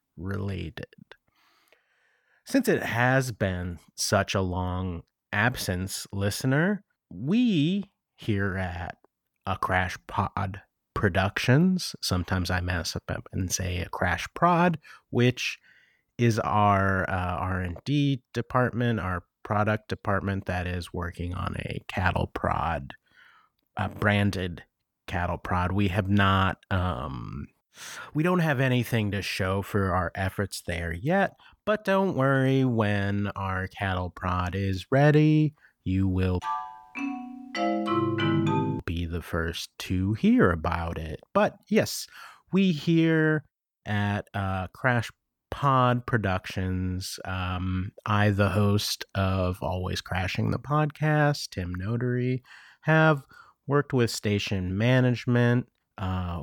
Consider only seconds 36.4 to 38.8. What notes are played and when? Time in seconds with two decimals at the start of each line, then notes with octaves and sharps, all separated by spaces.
36.42 F#5 A5 B5 D6 G6 G#6
36.95 B3 C#4 F#5
37.55 G#3 E4 C5 D5 F5
37.86 G#2 C3 E4 F4 C6 C#6
38.18 G#2 D3 D#3 G#3 B3 E4
38.46 B2 C4 G4 A5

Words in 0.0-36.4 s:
related. Since it has been such a long absence, listener, we here at a Crash Pod Productions, sometimes I mess up and say a Crash Prod, which is our uh, R&D department, our product department that is working on a cattle prod uh, branded cattle prod. We have not um we don't have anything to show for our efforts there yet, but don't worry when our cattle prod is ready, you will